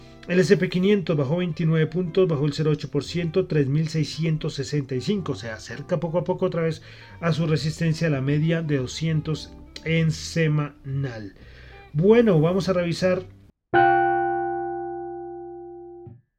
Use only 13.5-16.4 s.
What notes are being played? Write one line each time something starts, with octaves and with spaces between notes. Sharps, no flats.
C2 F4 G5 F#6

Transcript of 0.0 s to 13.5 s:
El SP500 bajó 29 puntos, bajó el 0,8%, 3.665. Se acerca poco a poco otra vez a su resistencia a la media de 200 en semanal. Bueno, vamos a revisar